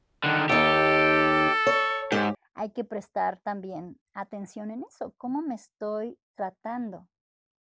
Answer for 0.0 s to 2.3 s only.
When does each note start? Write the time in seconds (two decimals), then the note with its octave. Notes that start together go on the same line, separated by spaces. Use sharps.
0.24 D3 D#3 F#5
0.49 D#2 D#4 G4 A4
1.66 C#5
2.12 G#2 G4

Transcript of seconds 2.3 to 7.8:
hay que prestar también atención en eso, cómo me estoy tratando.